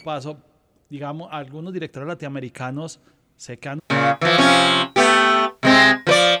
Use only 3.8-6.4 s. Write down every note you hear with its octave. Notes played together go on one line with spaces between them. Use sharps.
A#2 C#3
E3 F3
C3 F3 C#4
A3 B3 G4
C3 G#3 C4
F3 B4 D5